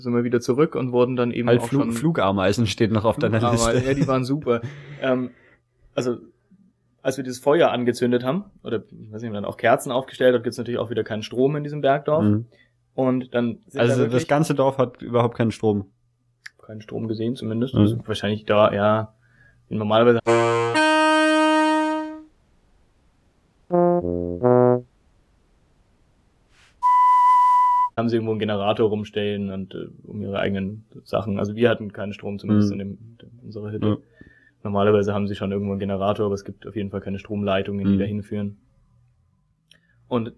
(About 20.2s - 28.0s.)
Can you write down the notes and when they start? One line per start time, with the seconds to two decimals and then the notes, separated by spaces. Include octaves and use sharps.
20.27 A#2
20.75 D#4
23.72 F3
24.01 F2
24.42 B2
26.83 B5